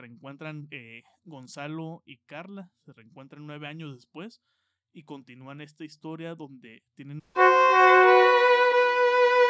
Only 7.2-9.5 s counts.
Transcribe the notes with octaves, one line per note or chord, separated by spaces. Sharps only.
F#4 C5
F#4
B4
B4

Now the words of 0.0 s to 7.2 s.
reencuentran eh, Gonzalo y Carla, se reencuentran nueve años después y continúan esta historia donde tienen